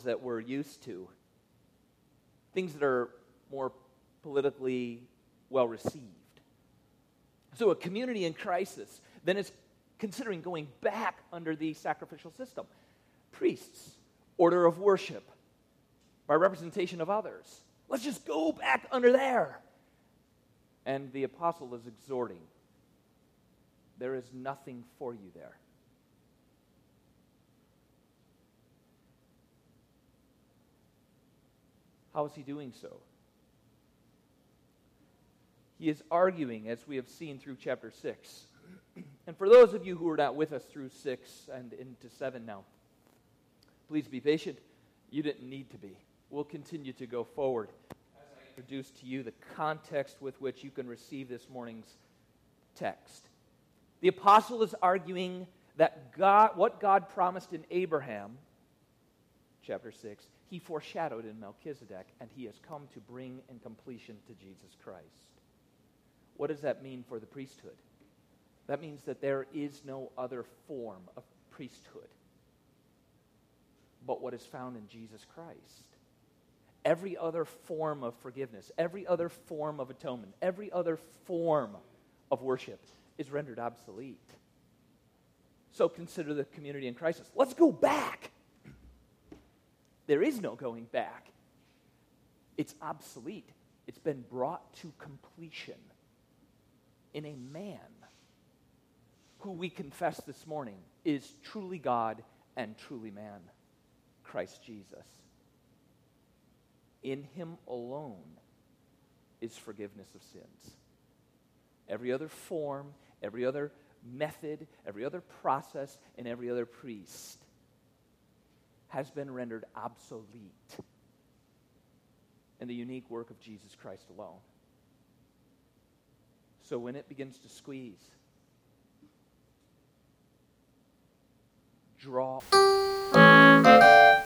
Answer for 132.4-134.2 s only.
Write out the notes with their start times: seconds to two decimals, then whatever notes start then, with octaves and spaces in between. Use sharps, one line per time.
132.53 G4
133.14 A1 C#4
133.65 D2 C4 F5
133.81 D3 G5